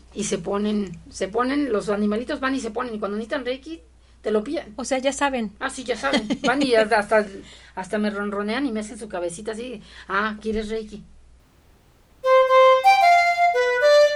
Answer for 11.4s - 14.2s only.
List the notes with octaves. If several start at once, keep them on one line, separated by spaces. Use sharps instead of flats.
C5
C5
G5
F5
B4
D5